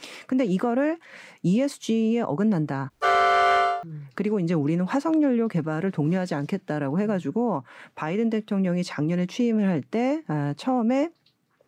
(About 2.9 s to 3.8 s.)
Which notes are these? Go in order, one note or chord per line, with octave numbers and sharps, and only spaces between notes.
G4 A4 C5 D5 F5 F#5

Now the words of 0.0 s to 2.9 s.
근데 이거를 ESG에 어긋난다.